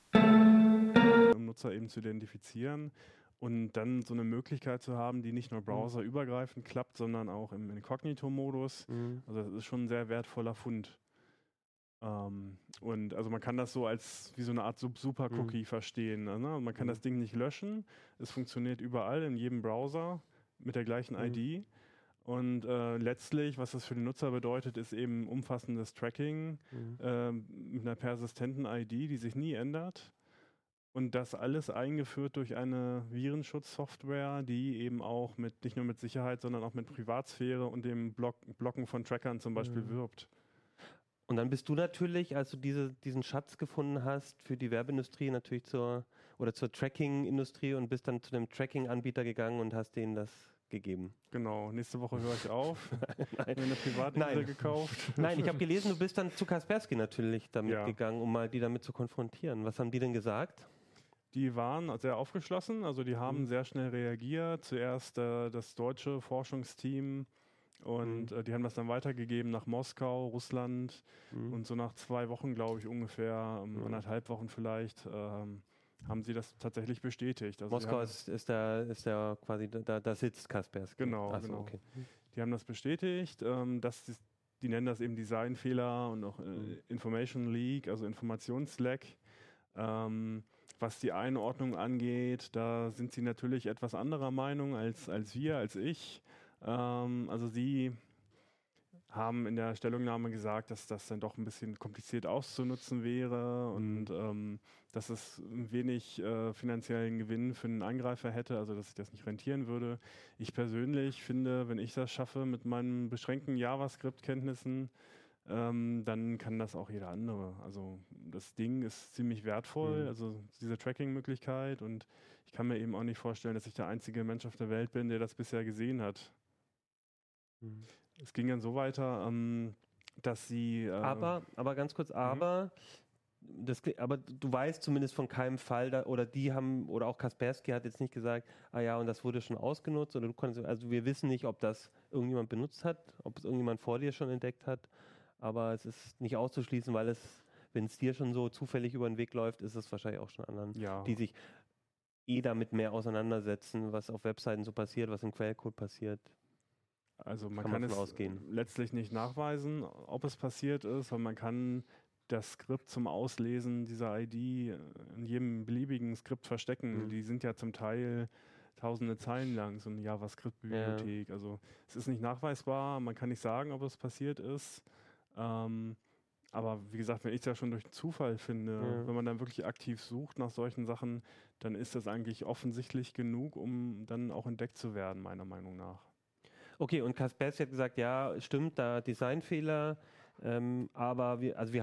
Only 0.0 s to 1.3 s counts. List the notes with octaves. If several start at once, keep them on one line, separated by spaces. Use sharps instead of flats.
A3
A#3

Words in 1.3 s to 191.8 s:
um Nutzer eben zu identifizieren. Und dann so eine Möglichkeit zu haben, die nicht nur browserübergreifend klappt, sondern auch im Inkognito-Modus. Mhm. Also das ist schon ein sehr wertvoller Fund. Ähm, und also man kann das so als wie so eine Art Super-Cookie verstehen. Ne? Man kann Mhm. das Ding nicht löschen. Es funktioniert überall in jedem Browser mit der gleichen Mhm. ID. Und äh, letztlich, was das für den Nutzer bedeutet, ist eben umfassendes Tracking Mhm. ähm, mit einer persistenten ID, die sich nie ändert. Und das alles eingeführt durch eine Virenschutzsoftware, die eben auch mit nicht nur mit Sicherheit, sondern auch mit Privatsphäre und dem Block, Blocken von Trackern zum Beispiel Mhm. wirbt. Und dann bist du natürlich, als du diese, diesen Schatz gefunden hast, für die Werbeindustrie natürlich zur oder zur Tracking-Industrie und bist dann zu dem Tracking-Anbieter gegangen und hast denen das gegeben. Genau, nächste Woche höre ich auf. Nein. Mir eine Privatinsel gekauft. Nein, ich habe gelesen, du bist dann zu Kaspersky natürlich damit Ja. gegangen, um mal die damit zu konfrontieren. Was haben die denn gesagt? Die waren sehr aufgeschlossen, also die haben Mhm. sehr schnell reagiert. Zuerst äh, das deutsche Forschungsteam und Mhm. äh, die haben das dann weitergegeben nach Moskau, Russland Mhm. und so nach zwei Wochen, glaube ich, ungefähr, ähm, Mhm. anderthalb Wochen vielleicht, ähm, haben sie das tatsächlich bestätigt. Also Moskau ist, ist der, ist der quasi, da, da sitzt Kaspersky. Genau, Ach so, genau. okay. die haben das bestätigt, ähm, dass die, die nennen das eben Designfehler und auch äh, Mhm. Information Leak, also Informationsleck. Ähm, was die Einordnung angeht, da sind sie natürlich etwas anderer Meinung als, als wir, als ich. Ähm, also sie haben in der Stellungnahme gesagt, dass das dann doch ein bisschen kompliziert auszunutzen wäre und ähm, dass es wenig äh, finanziellen Gewinn für einen Angreifer hätte, also dass sich das nicht rentieren würde. Ich persönlich finde, wenn ich das schaffe mit meinen beschränkten JavaScript-Kenntnissen, ähm, dann kann das auch jeder andere. Also das Ding ist ziemlich wertvoll, Mhm. also diese Tracking-Möglichkeit und ich kann mir eben auch nicht vorstellen, dass ich der einzige Mensch auf der Welt bin, der das bisher gesehen hat. Mhm. Es ging dann so weiter, ähm, dass sie. Äh, Aber, aber ganz kurz, aber, das, kli- aber du weißt zumindest von keinem Fall, da, oder die haben, oder auch Kaspersky hat jetzt nicht gesagt, ah ja, und das wurde schon ausgenutzt, oder du konntest, also wir wissen nicht, ob das irgendjemand benutzt hat, ob es irgendjemand vor dir schon entdeckt hat, aber es ist nicht auszuschließen, weil es, wenn es dir schon so zufällig über den Weg läuft, ist es wahrscheinlich auch schon anderen, ja, die sich eh damit mehr auseinandersetzen, was auf Webseiten so passiert, was im Quellcode passiert. Also man kann kann, es ausgehen. letztlich nicht nachweisen, ob es passiert ist, weil man kann das Skript zum Auslesen dieser ID in jedem beliebigen Skript verstecken. Mhm. Die sind ja zum Teil tausende Zeilen lang, so eine JavaScript-Bibliothek. Also es ist nicht nachweisbar, man kann nicht sagen, ob es passiert ist. Ähm, aber wie gesagt, wenn ich es ja schon durch Zufall finde, Ja. wenn man dann wirklich aktiv sucht nach solchen Sachen, dann ist das eigentlich offensichtlich genug, um dann auch entdeckt zu werden, meiner Meinung nach. Okay, und Kaspersky hat gesagt, ja, stimmt, da Designfehler, ähm, aber wir, also wir